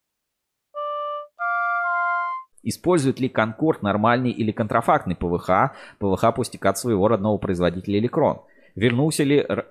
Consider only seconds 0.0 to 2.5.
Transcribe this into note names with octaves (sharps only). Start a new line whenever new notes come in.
D5
F5 D6
C6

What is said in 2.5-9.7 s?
Использует ли Конкорд нормальный или контрафактный ПВХ, ПВХ пластика от своего родного производителя Электрон? Вернулся ли,